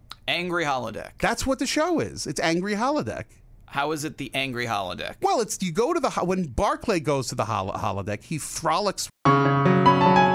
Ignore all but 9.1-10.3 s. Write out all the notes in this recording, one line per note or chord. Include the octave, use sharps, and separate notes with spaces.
C#3 C#6
C#3
F#3
C#4 B5
A5
F#3
G#5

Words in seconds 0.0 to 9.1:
Angry holodeck. That's what the show is. It's Angry Holodeck. How is it the angry holodeck? Well, it's you go to the when Barclay goes to the holo- holodeck, he frolics